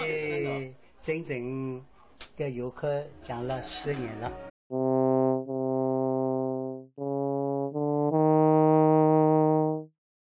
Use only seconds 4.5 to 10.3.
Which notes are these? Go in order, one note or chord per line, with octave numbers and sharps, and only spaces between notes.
C3
C3
C#3
D3
D#3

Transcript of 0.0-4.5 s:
这里整整给游客讲了十年了。